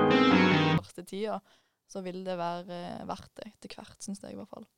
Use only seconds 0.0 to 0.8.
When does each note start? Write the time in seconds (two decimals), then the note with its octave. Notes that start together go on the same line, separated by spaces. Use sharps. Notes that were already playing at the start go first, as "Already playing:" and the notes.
Already playing: G2 D#3 G#3 B3
0.11 C4
0.31 G2 F#3
0.51 D#3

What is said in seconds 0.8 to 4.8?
første tida. Så vil det være eh, verdt det etter hvert, syns jeg i hvert fall.